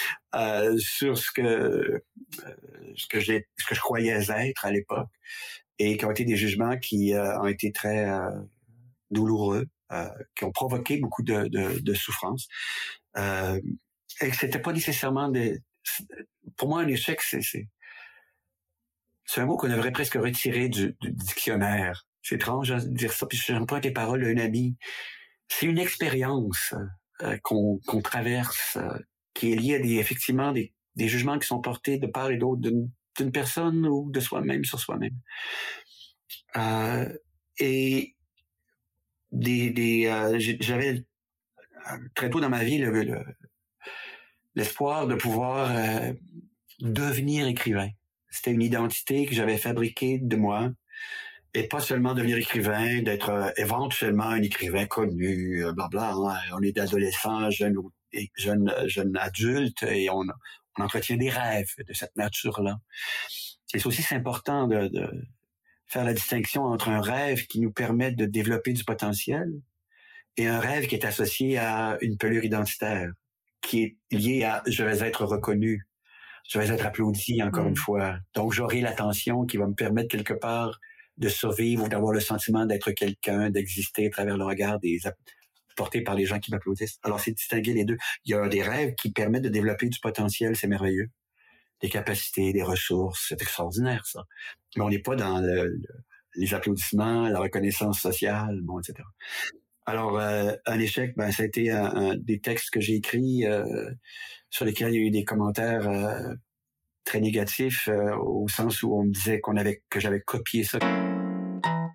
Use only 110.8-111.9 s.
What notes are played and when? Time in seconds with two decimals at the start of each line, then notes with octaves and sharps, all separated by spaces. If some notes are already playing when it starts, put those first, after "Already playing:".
110.81 F#3 A3 A#3 C4 C#4 E4
111.64 E3 A#5